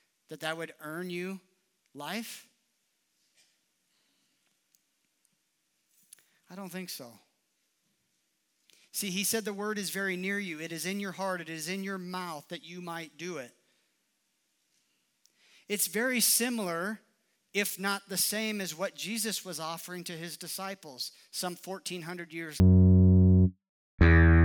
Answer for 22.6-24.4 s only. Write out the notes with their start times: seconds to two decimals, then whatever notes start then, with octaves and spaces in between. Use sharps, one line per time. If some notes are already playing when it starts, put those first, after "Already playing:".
Already playing: F#2
24.01 E2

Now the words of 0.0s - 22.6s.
that that would earn you life? I don't think so. See, he said the word is very near you. It is in your heart, it is in your mouth that you might do it. It's very similar, if not the same, as what Jesus was offering to his disciples some 1400 years